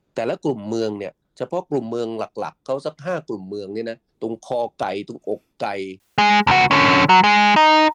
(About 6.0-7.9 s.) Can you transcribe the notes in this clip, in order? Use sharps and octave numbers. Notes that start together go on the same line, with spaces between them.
G#3
C#2 F#4
D3 C#4
F#3
G#3
D#4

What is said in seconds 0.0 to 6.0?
แต่ละกลุ่มเมืองเนี่ย เฉพาะกลุ่มเมืองหลักๆเขาสักห้ากลุ่มเมืองเนี่ยนะตรงคอไก่ตรงอกไก่